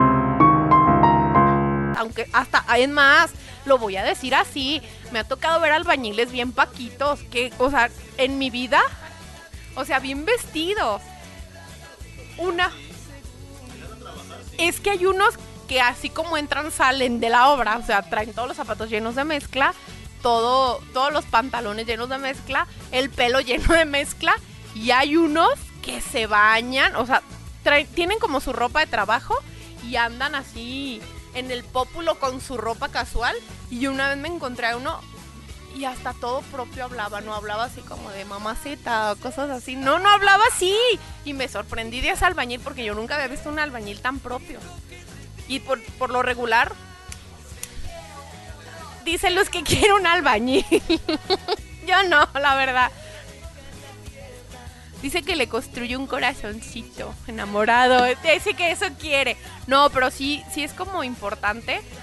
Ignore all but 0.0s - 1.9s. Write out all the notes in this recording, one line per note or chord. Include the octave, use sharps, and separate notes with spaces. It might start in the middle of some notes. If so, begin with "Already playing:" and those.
Already playing: C#2 C3 C6
D#3 C#6
C6
C#2
A#5
C#2 C6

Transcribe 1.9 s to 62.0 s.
Aunque hasta, es más, lo voy a decir así. Me ha tocado ver albañiles bien paquitos, que, o sea, en mi vida, o sea, bien vestidos. Una. Es que hay unos que así como entran, salen de la obra. O sea, traen todos los zapatos llenos de mezcla todo, todos los pantalones llenos de mezcla, el pelo lleno de mezcla, y hay unos que se bañan, o sea, tienen como su ropa de trabajo y andan así en el pópulo con su ropa casual. Y una vez me encontré a uno y hasta todo propio hablaba, no hablaba así como de mamacita o cosas así. No, no hablaba así. Y me sorprendí de ese albañil porque yo nunca había visto un albañil tan propio. Y por, por lo regular, dicen los que quieren un albañil. Yo no, la verdad. Dice que le construye un corazoncito enamorado. Dice que eso quiere. No, pero sí, sí es como importante.